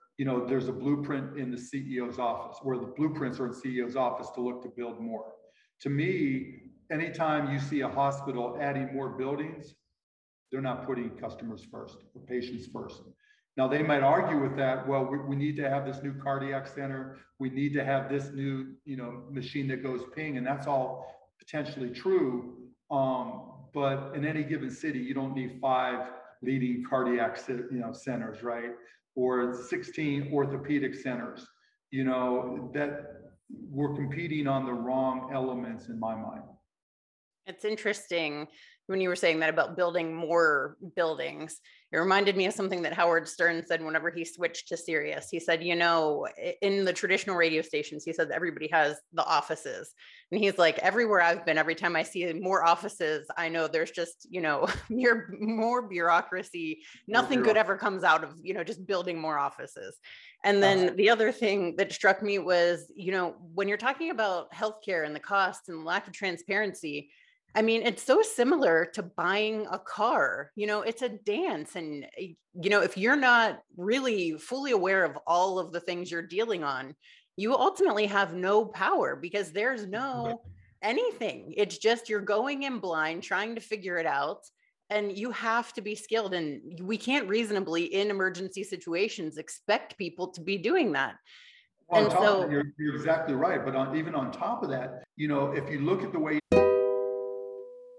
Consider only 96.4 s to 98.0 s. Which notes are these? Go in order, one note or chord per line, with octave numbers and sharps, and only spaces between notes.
G4 B4 D#5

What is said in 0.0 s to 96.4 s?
you know there's a blueprint in the CEO's office, where the blueprints are in CEO's office to look to build more. To me, anytime you see a hospital adding more buildings, they're not putting customers first or patients first. Now, they might argue with that, well, we, we, need to have this new cardiac center. We need to have this new, you know, machine that goes ping, and that's all potentially true. Um, but in any given city, you don't need five leading cardiac, you know, centers, right? Or 16 orthopedic centers. You know, that we're competing on the wrong elements in my mind. It's interesting when you were saying that about building more buildings. It reminded me of something that Howard Stern said whenever he switched to Sirius. He said, you know, in the traditional radio stations, he said everybody has the offices. And he's like, everywhere I've been, every time I see more offices, I know there's just, you know, more, more bureaucracy. Nothing good ever comes out of, you know, just building more offices. And then the other thing that struck me was, you know, when you're talking about healthcare and the costs and lack of transparency, I mean, it's so similar to buying a car. You know, it's a dance. And, eh, you know, if you're not really fully aware of all of the things you're dealing on, you ultimately have no power because there's no anything. It's just you're going in blind, trying to figure it out. And you have to be skilled. And we can't reasonably, in emergency situations, expect people to be doing that. Well, and so, you're, you're, exactly right. But on, even on top of that, you know, if you look at the way